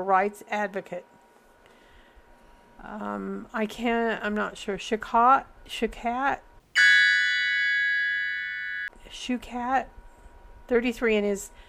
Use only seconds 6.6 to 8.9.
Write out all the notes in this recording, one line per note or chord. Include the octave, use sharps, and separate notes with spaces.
F#6 G#6 A6 B6 C#7 F#7